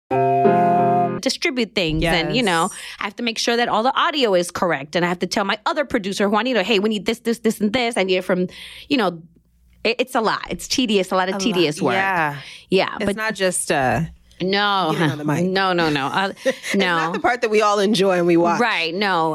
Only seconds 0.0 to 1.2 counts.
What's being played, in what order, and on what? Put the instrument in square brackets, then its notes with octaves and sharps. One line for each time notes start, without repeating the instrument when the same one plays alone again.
[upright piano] C3 [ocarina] G5
[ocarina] F5
[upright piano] F3 G#3
C3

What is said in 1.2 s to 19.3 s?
distribute things. And, you know, I have to make sure that all the audio is correct. And I have to tell my other producer, Juanito, hey, we need this, this, this, and this. I need it from, you know, it, it's a lot. It's tedious, a lot of tedious work. Yeah. Yeah. It's but not just uh no, no, no, no. Uh, no. not the part that we all enjoy and we watch. Right, no.